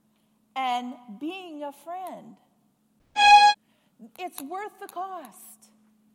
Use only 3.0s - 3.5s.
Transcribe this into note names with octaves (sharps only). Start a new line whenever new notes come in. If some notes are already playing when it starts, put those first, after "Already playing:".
G#5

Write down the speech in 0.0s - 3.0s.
and being a friend.